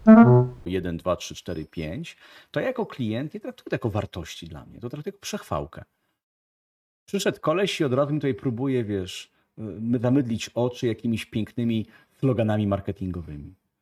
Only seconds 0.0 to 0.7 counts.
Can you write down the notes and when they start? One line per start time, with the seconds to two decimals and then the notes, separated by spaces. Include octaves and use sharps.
0.08 A3
0.16 A#3
0.24 B2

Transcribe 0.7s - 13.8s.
1, 2, 3, 4, 5, to ja jako klient nie traktuję to jako wartości dla mnie, to traktuję jako przechwałkę. Przyszedł koleś i od razu mi tutaj próbuje, wiesz, y, zamydlić oczy jakimiś pięknymi sloganami marketingowymi